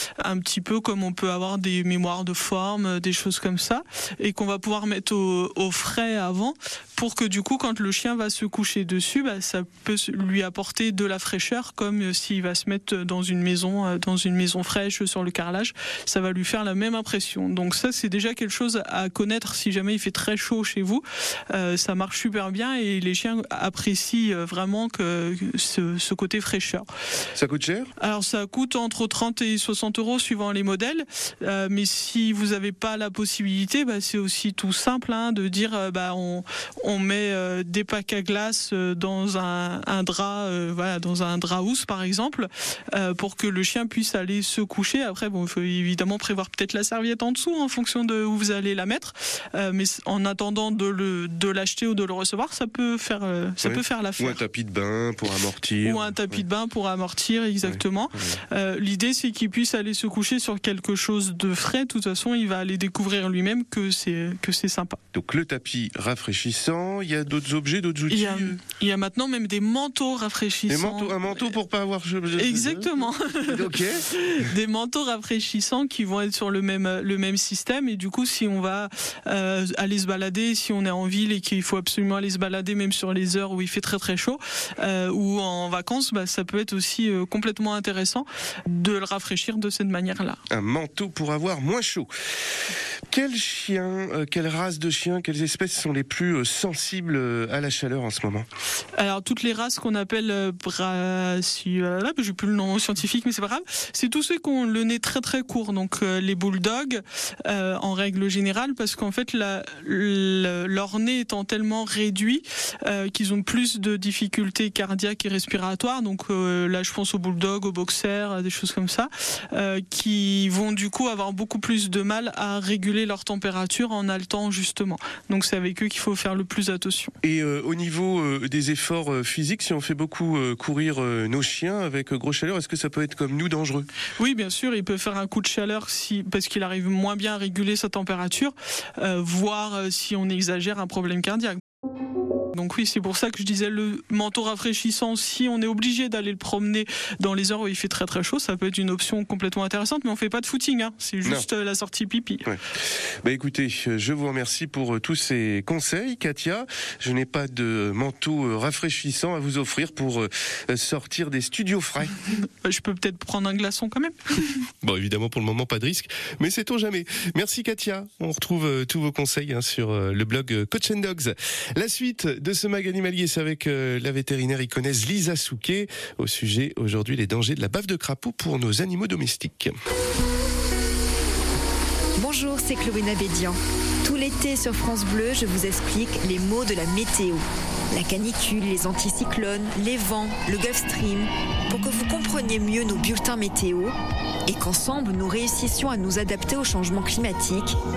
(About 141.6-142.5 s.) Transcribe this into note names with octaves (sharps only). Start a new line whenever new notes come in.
C4
C4
F#4
C#5